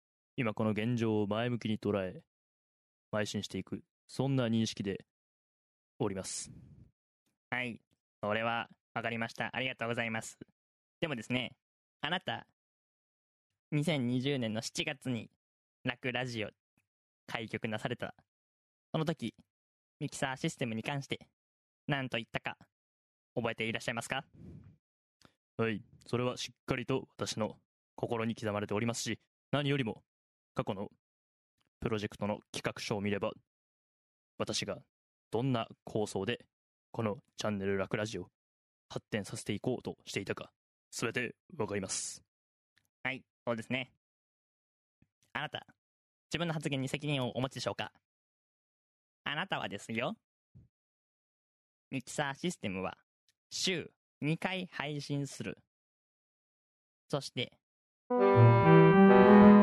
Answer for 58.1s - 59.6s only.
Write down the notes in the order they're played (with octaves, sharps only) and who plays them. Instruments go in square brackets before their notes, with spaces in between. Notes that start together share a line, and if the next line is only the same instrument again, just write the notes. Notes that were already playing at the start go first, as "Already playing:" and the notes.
Already playing: [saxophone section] B3
G3
[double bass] A#2
[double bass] E3 [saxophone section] G4
[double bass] G3
[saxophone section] B2
[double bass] G#3